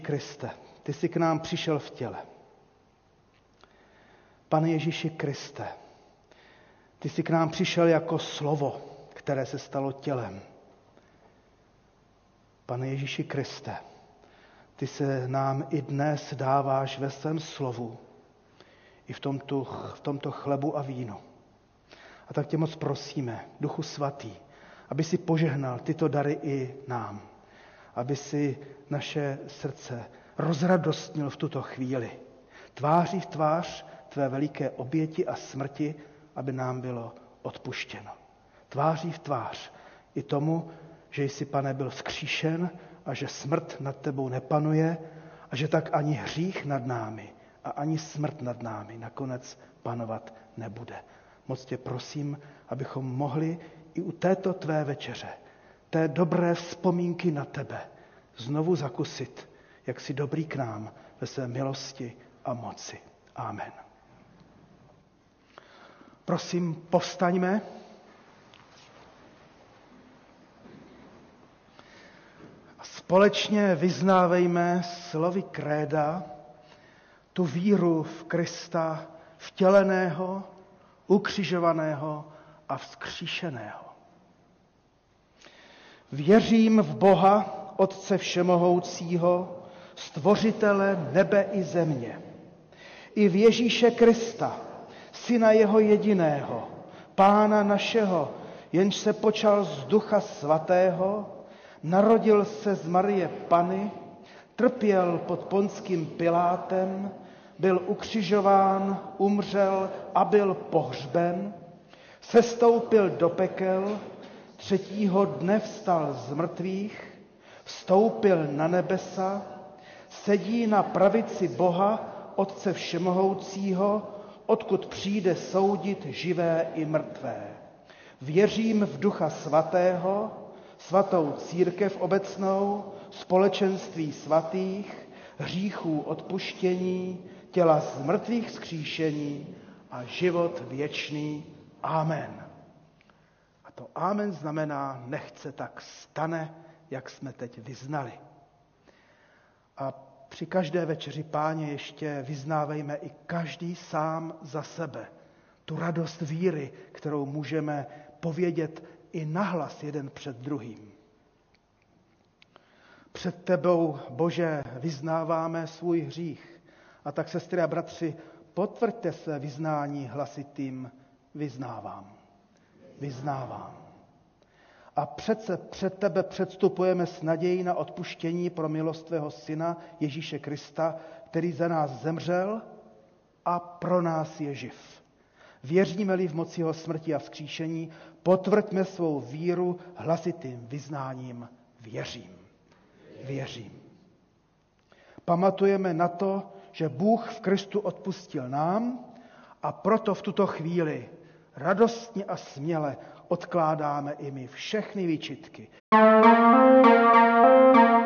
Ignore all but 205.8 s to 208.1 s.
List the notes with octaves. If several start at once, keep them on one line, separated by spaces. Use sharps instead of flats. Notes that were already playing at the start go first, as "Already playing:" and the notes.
A3
A#3
C4
A#3
A#3
C4
A#3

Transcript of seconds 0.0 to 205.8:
Kriste, ty jsi k nám přišel v těle. Pane Ježíši Kriste, ty jsi k nám přišel jako slovo, které se stalo tělem. Pane Ježíši Kriste, ty se nám i dnes dáváš ve svém slovu, i v tomto, v tomto chlebu a vínu. A tak tě moc prosíme, Duchu Svatý, aby si požehnal tyto dary i nám, aby si naše srdce rozradostnil v tuto chvíli. Tváří v tvář tvé veliké oběti a smrti, aby nám bylo odpuštěno. Tváří v tvář i tomu, že jsi, pane, byl vzkříšen a že smrt nad tebou nepanuje a že tak ani hřích nad námi a ani smrt nad námi nakonec panovat nebude. Moc tě prosím, abychom mohli i u této tvé večeře, té dobré vzpomínky na tebe, znovu zakusit, jak jsi dobrý k nám ve své milosti a moci. Amen. Prosím, povstaňme. A společně vyznávejme slovy kréda tu víru v Krista vtěleného, ukřižovaného a vzkříšeného. Věřím v Boha, Otce Všemohoucího, Stvořitele nebe i země, i v Ježíše Krista, Syna Jeho jediného, Pána našeho, jenž se počal z Ducha Svatého, narodil se z Marie Pany, trpěl pod ponským Pilátem, byl ukřižován, umřel a byl pohřben, sestoupil do pekel, třetího dne vstal z mrtvých, vstoupil na nebesa, sedí na pravici Boha, Otce Všemohoucího, odkud přijde soudit živé i mrtvé. Věřím v Ducha Svatého, svatou církev obecnou, společenství svatých, hříchů odpuštění, těla z mrtvých skříšení a život věčný. Amen. A to amen znamená, nechce tak stane, jak jsme teď vyznali. A při každé večeři páně ještě vyznávejme i každý sám za sebe tu radost víry, kterou můžeme povědět i nahlas jeden před druhým. Před tebou, Bože, vyznáváme svůj hřích. A tak, sestry a bratři, potvrďte své vyznání hlasitým vyznávám. Vyznávám. A přece před tebe předstupujeme s nadějí na odpuštění pro milost tvého syna Ježíše Krista, který za nás zemřel a pro nás je živ. Věříme-li v moci jeho smrti a vzkříšení, potvrďme svou víru hlasitým vyznáním věřím. Věřím. Pamatujeme na to, že Bůh v Kristu odpustil nám a proto v tuto chvíli radostně a směle odkládáme i my všechny výčitky,